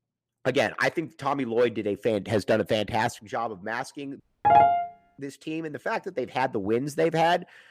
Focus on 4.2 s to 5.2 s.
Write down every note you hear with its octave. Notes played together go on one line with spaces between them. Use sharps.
G#5
F5
G#5
F5